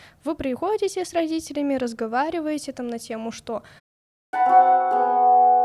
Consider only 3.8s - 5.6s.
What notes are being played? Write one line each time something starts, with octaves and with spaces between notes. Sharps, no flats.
F#5 A5 B5
C4 F#4
B3 G#4